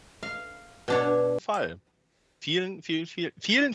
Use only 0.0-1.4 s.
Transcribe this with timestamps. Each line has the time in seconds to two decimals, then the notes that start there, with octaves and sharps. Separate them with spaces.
0.23 F5
0.88 B2 D4 C#5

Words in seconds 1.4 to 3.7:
Fall. Vielen, vielen, vielen, vielen,